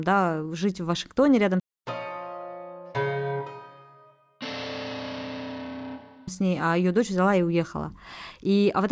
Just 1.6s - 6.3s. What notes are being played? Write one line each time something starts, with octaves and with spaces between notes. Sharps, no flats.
F3 C#4 D#5
C#3 F3 C#4 D#4
D#5
C4 D4 A4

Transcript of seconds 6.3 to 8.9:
с ней, а ее дочь взяла и уехала. И а вот